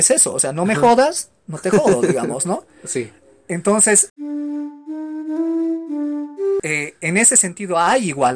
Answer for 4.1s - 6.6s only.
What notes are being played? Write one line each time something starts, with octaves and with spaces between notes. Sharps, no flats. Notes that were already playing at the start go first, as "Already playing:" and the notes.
D4
D#4
D#4
E4
D4
G4